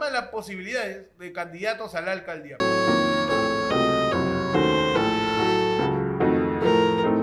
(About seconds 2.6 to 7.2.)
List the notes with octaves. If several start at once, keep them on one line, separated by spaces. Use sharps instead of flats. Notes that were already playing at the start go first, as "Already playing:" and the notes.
Already playing: A1 A2 F#3 A3 C4 C#5
F2 D#3 A#3 F4
A#1 A2 A3 C4 C#5
C#2 C3 F#3 A3 C4 D#5
F#1 F2 C3 F#3 C#5
D#2 D#3 A3 C#4 F#4 C5
A#1 A2 A3 A4
A2 F#3 A3
C#2 C#3 F#3
F2 D#3 A3 D#4 F#4
A2 F3 A3 A#4
A2 A3 C4 D#4